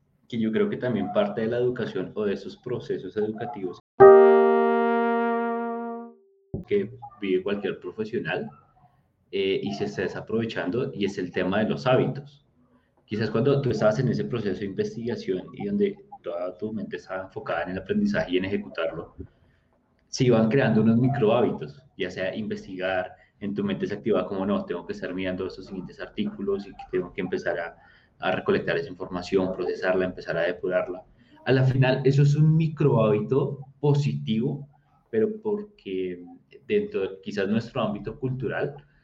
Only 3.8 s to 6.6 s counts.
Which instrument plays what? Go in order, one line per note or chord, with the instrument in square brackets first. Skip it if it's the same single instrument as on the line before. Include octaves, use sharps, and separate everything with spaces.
[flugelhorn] A#3 [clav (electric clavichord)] G4 D#5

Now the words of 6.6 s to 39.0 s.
que vive cualquier profesional eh, y se está desaprovechando, y es el tema de los hábitos. Quizás cuando tú estabas en ese proceso de investigación y donde toda tu mente estaba enfocada en el aprendizaje y en ejecutarlo, se iban creando unos micro hábitos, ya sea investigar, en tu mente se activa como no, tengo que estar mirando estos siguientes artículos y tengo que empezar a, a recolectar esa información, procesarla, empezar a depurarla. A la final, eso es un micro hábito positivo, pero porque dentro de quizás nuestro ámbito cultural